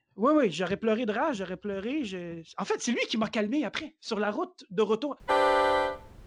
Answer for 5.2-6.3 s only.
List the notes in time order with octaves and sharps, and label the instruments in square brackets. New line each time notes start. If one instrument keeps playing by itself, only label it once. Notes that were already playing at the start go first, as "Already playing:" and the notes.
[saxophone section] D4 G4 B4 C5 E5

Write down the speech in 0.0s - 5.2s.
oui, oui, j'aurais pleuré de rage, j'aurais pleuré. En fait, c'est lui qui m'a calmé après, sur la route de retour.